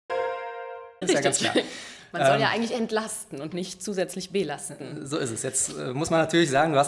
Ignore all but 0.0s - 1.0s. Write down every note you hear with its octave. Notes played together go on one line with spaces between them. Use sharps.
A#4 C5 F5 A#5 G#6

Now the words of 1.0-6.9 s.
Ist ja ganz klar. Man soll Ähm, ja eigentlich entlasten und nicht zusätzlich belasten. So ist es. Jetzt äh, muss man natürlich sagen, du hast